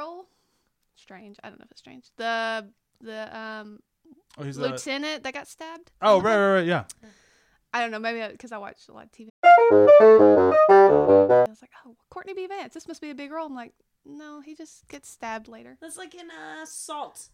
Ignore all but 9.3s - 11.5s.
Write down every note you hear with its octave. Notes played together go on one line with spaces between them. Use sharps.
F5
A#4
G#2
D5
A3
G#2
F#2
D#5
G3
D2
G2
B2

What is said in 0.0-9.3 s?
role. Strange. I don't know if it's strange. The the um Oh, he's a, lieutenant that got stabbed. oh, right, right, right, yeah. I don't know. Maybe because I watched a lot of TV.